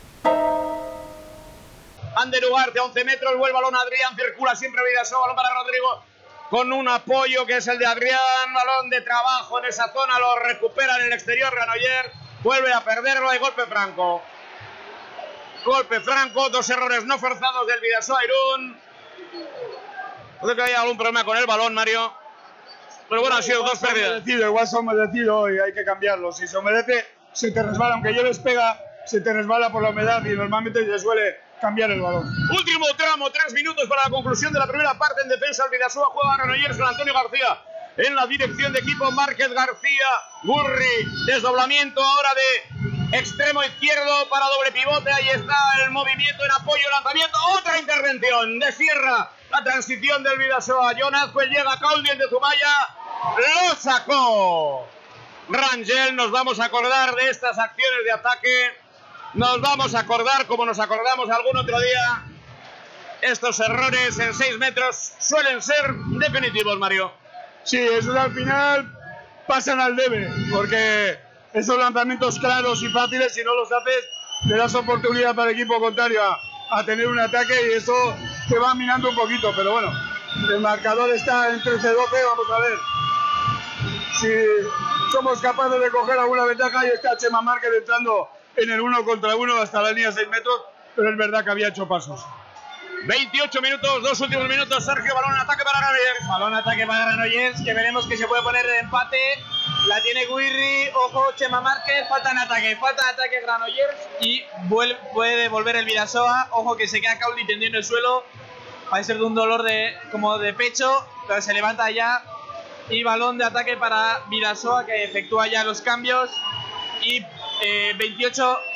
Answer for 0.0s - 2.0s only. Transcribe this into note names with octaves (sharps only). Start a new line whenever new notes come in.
D#4 C5 E5 A#5